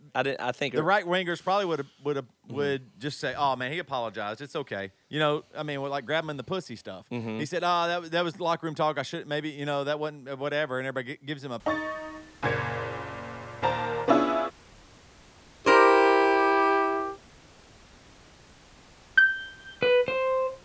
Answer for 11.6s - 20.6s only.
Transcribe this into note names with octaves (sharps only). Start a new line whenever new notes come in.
D#4 C#6 A6
F#1 A#2 G#6 C#7
D#2 A#2 A#4 C5 A5 A#5
B3 C#4 D4 E4 F4 G#4
E4 G4 A#4 C5
G6
B4
C5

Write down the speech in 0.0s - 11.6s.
I didn't. I think the right wingers probably would would have would just say, "Oh man, he apologized. It's okay." You know, I mean, like grab him in the pussy stuff. He said, "Oh, that was- that was locker room talk. I should maybe you know that wasn't uh, whatever," and everybody gi- gives him a